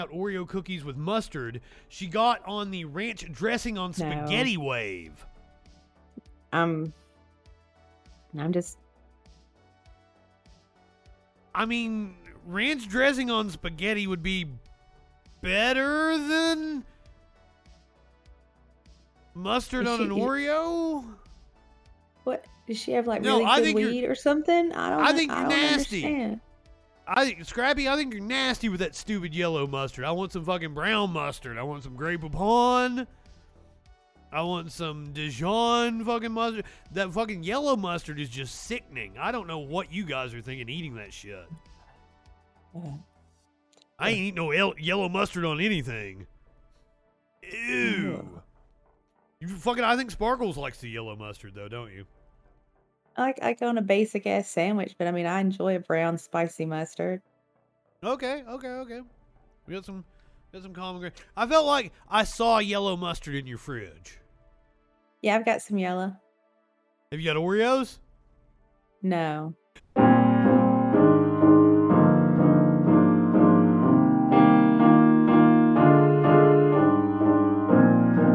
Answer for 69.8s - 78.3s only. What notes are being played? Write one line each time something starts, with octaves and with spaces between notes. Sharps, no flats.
A#2 G3 C4
A#2 G3 C4
G#2 D#3 G#3 D4
G#2 D#3 G#3 D4
G2 D3 F3 A#3 D#4
G2 D3 F3 A#3 D#4
G#2 F3 A#3 D4
G#2 F3 A#3 D4
C3 D#3 G3 A#3
C3 D#3 G3 A#3
D#3 A#3 F4
D#3 A#3 F4
D3 G#3 D4 F4 G#4
D3 G#3 D4 F4 G#4
G#2 G3 D4
G#2 G3 D4
A#2 F3 C4 D#4 A#4
A#2 F3 C4 D#4 A#4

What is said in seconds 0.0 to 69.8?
out Oreo cookies with mustard, she got on the ranch dressing on spaghetti wave. I'm. I'm just. I mean, ranch dressing on spaghetti would be better than mustard on an Oreo. What does she have? Like No, really I good weed or something? I don't. Know. I think I you're nasty. understand. I think Scrappy, I think you're nasty with that stupid yellow mustard. I want some fucking brown mustard. I want some Grey Poupon. I want some Dijon fucking mustard. That fucking yellow mustard is just sickening. I don't know what you guys are thinking eating that shit. I ain't eat no el- yellow mustard on anything. Ew. You fucking. I think Sparkles likes the yellow mustard though, don't you? I like I go on a basic ass sandwich, but I mean I enjoy a brown spicy mustard. Okay, okay, okay. We got some, got some common ground. I felt like I saw yellow mustard in your fridge. Yeah, I've got some yellow. Have you got Oreos? No.